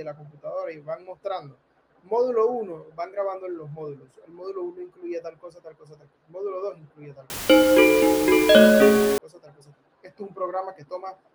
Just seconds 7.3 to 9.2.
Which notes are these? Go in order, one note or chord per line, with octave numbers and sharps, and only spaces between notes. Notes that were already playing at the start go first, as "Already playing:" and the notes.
D#4 C5
F#4 A4
D#4
F#4 A4
D#5
A3 C#5
C#4 G#4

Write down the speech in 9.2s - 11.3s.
cosa, tal cosa. Esto es un programa que toma